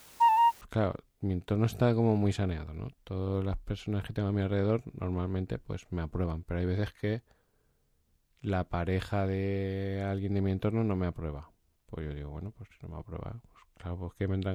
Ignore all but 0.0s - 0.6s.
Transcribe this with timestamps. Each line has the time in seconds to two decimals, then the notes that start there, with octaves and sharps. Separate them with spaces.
0.20 A#5
0.29 A5
0.37 A#5